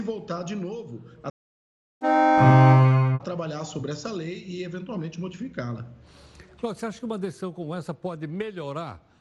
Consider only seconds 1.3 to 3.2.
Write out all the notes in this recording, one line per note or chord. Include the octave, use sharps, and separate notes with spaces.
C4 D#4
C3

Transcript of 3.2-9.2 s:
trabalhar sobre essa lei e eventualmente modificá-la. Cláudio, você acha que uma decisão como essa pode melhorar